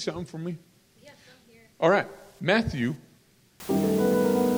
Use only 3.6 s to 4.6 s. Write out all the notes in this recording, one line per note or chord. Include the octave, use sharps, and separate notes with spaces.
F#2 D#3 G3 G4
A3 A4
B3 B4
B4
A#4
B3 B4